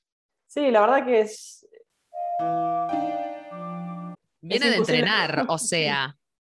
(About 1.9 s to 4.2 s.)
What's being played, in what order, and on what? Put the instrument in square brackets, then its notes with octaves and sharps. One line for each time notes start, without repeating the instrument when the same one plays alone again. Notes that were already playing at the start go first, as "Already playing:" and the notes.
[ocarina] D#5 [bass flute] F5
[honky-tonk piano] E3 [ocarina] D6
[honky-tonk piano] D4 D#4 G5 [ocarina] D5
[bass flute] F3 [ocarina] D6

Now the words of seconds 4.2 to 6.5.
Viene de entrenar, o sea.